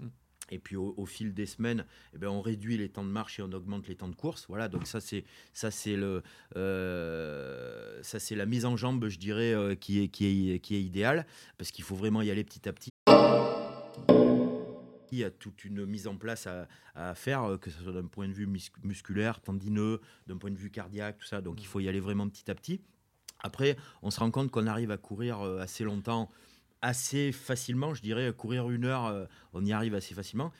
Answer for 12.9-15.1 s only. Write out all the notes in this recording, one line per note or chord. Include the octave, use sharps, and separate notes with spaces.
G#3 A#3 C4 D#4 D5 E5
B1